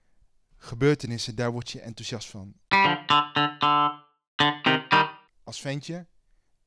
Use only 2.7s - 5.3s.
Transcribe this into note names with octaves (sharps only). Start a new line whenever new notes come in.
G3
D3 F3
D3
D3
D3
D3
C3 D#3
D#3 G3